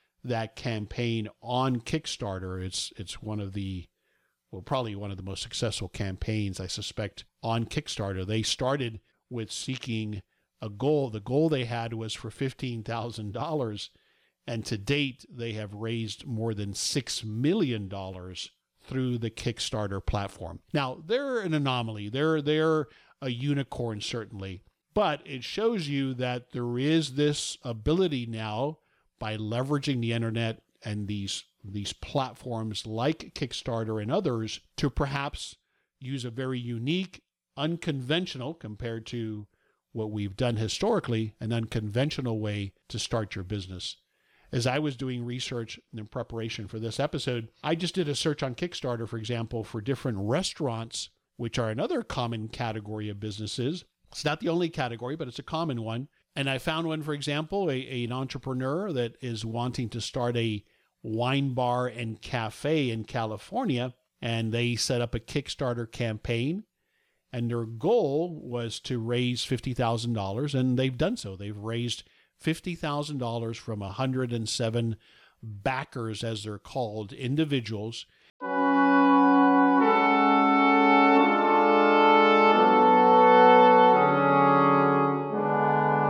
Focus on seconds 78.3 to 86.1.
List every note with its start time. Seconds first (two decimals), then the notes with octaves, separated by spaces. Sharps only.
78.42 F#3 C#4 F#4 B4
79.79 G#3 C#4 F#4 A4
81.17 G#3 D4 F4 A4
82.54 F#3 B3 F#4 A4
83.92 D3 F#3 C#4 G#4
85.30 D3 G#3 B3 D4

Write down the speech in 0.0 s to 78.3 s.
that campaign on Kickstarter. It's it's one of the well, probably one of the most successful campaigns, I suspect, on Kickstarter. They started with seeking a goal. The goal they had was for fifteen thousand dollars, and to date they have raised more than six million dollars through the Kickstarter platform. Now, they're an anomaly. They're they're a unicorn certainly, but it shows you that there is this ability now by leveraging the internet and these these platforms like Kickstarter and others to perhaps use a very unique, unconventional compared to what we've done historically, an unconventional way to start your business as I was doing research in preparation for this episode, I just did a search on Kickstarter, for example, for different restaurants, which are another common category of businesses. It's not the only category, but it's a common one. And I found one, for example, a, a, an entrepreneur that is wanting to start a wine bar and cafe in California. And they set up a Kickstarter campaign. And their goal was to raise $50,000. And they've done so. They've raised $50,000 from 107 backers, as they're called, individuals.